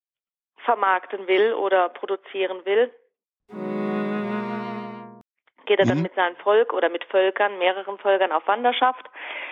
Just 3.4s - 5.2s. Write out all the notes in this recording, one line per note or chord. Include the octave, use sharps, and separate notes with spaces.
D#3 F#3 G#3 B3 F#4
B2 A#3 F4